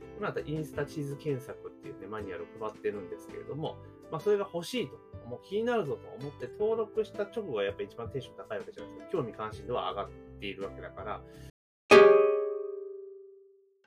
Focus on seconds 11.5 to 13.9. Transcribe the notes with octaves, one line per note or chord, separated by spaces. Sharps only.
G4 G#4 C#5 D#5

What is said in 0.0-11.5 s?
今だったらインスタ地図検索っていうね、マニュアルを配ってるんですけれども、まあそれが欲しいと、もう気になるぞと思って登録した直後がやっぱ一番テンション高いわけじゃないですか。興味関心度は上がっているわけだから、